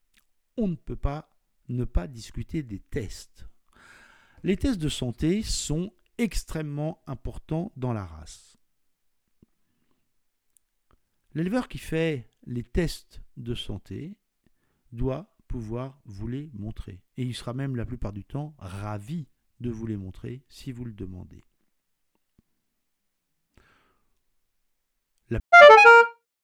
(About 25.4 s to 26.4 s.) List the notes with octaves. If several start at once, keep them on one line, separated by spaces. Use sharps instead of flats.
F5
D5
A4
G#5
A#4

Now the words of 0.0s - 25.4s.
on ne peut pas ne pas discuter des tests. Les tests de santé sont extrêmement importants dans la race. L'éleveur qui fait les tests de santé doit pouvoir vous les montrer. Et il sera même la plupart du temps ravi de vous les montrer si vous le demandez. La